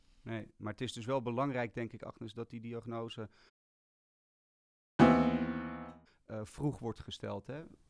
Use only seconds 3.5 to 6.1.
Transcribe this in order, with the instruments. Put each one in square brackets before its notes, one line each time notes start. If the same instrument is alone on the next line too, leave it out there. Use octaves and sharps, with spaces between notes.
[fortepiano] D#2 E3 B3 C4 E4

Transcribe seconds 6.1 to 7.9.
uh, vroeg wordt gesteld. Hè?